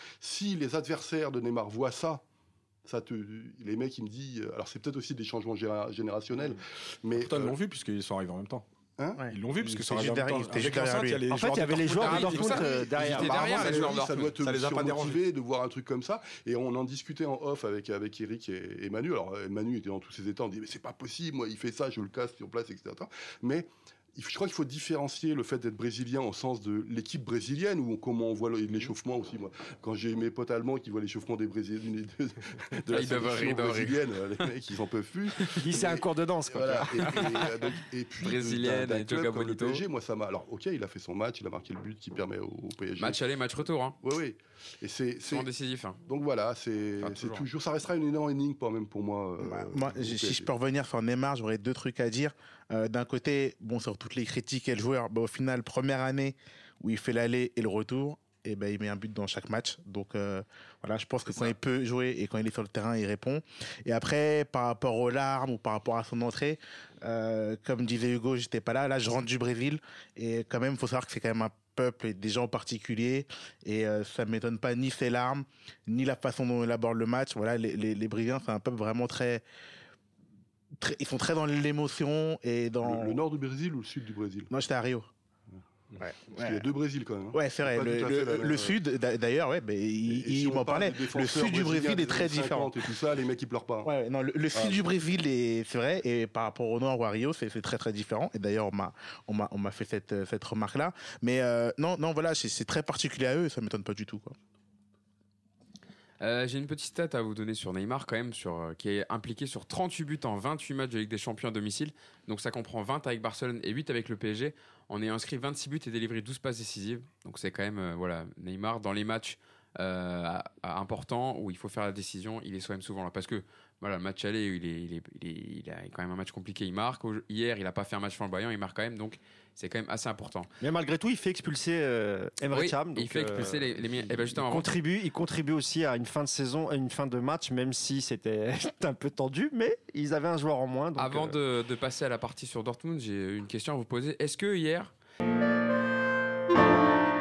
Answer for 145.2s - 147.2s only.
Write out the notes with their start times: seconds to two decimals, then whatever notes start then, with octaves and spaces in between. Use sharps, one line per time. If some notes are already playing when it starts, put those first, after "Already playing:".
Already playing: A#2 F3 A3 D#4
145.41 D5
145.69 C5
146.49 F4
146.54 A2 F3 A3 D4 D#4
146.82 D#4
147.03 D#4